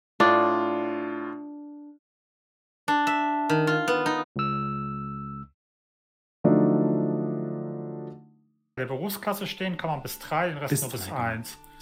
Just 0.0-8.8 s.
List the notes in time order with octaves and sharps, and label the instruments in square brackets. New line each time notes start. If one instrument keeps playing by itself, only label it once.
[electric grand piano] A2 F4 [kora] D4
[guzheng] D4
E5
D#3
F4
B3
D#4
[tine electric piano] C#2 E6
[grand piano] D3 F3 F#3 A3 D4 D#4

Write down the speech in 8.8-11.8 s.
der Berufsklasse stehen, kann man bis drei, den Rest Bis nur bis drei, eins.